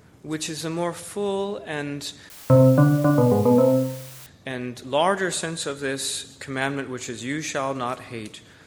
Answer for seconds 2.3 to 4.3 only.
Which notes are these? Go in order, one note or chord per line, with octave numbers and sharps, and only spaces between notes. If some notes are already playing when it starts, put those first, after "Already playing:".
C3
D3
D3
B2
G#2
B2
C3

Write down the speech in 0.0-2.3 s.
which is a more full and